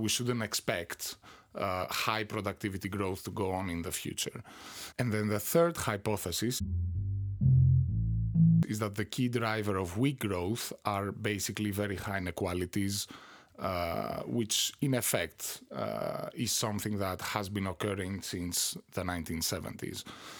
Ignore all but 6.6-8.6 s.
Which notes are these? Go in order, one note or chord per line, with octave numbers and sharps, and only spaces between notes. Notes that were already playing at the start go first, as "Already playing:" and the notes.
Already playing: F2 G3
G1
F2 C3 G3
A1
A2 E3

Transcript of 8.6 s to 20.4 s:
is that the key driver of weak growth are basically very high inequalities. Uh, which in effect uh, is something that has been occurring since the 1970s.